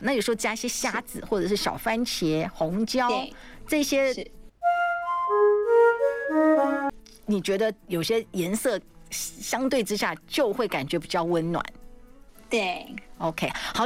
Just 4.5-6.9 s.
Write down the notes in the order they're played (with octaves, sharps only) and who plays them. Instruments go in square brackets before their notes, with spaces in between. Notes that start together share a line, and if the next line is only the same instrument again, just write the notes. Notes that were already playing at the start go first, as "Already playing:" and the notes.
[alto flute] F5
C6
G#4
A#4
C#5
D#4
C#4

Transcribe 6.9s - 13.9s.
你觉得有些颜色相对之下就会感觉比较温暖。对，OK，好。